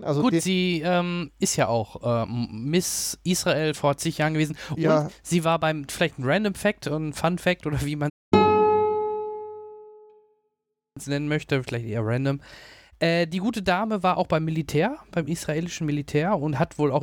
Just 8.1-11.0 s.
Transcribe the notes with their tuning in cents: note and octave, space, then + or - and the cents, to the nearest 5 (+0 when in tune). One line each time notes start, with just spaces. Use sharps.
G#4 +45